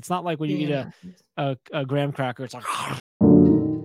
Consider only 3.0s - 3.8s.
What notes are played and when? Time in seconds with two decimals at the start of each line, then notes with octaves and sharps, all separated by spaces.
3.21 F#2 A#2 D3
3.49 D#3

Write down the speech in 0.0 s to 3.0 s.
It's not like when you eat a, a, a graham cracker, it's like,